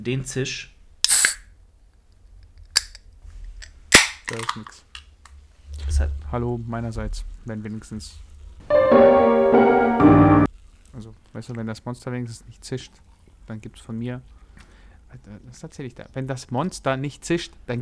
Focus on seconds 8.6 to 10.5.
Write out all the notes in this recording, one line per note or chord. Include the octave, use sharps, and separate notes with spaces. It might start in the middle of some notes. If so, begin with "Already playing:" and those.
C5 D5
A#3 G4 C#5
A#3 G4 A#4 F#5
A#1 G2 D#3 G4 D6